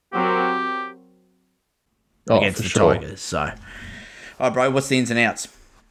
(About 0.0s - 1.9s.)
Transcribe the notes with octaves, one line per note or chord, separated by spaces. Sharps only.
F#3 C4 F#4 G4 A#4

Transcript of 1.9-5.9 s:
oh, against the sure. Tigers. So, all right, bro, what's the ins and outs?